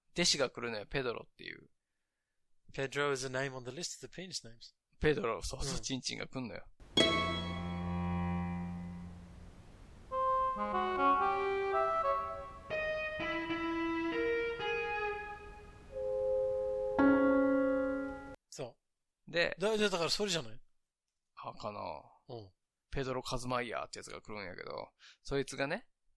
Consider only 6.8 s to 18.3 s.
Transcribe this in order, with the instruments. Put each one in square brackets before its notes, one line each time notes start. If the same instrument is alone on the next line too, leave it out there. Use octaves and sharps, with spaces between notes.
[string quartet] F2 [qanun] E5 C#6
[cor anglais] C5
G#3
F#4
C#4
G4
E5
C#5
[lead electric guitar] D#5
E4
E4
A#4
G#4
[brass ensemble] G#4 C5
[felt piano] C#4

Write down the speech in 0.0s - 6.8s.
弟子が来るのよ、ペドロっていう。Pedro is a name on the list of the penis names. ペドロ、そうそうう、んチンチンが来んのよ。